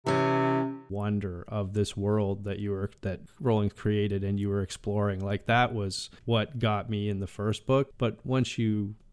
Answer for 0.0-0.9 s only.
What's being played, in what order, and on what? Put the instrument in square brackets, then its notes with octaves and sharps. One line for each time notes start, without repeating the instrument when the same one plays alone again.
[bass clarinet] C3 [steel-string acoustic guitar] E3 C#4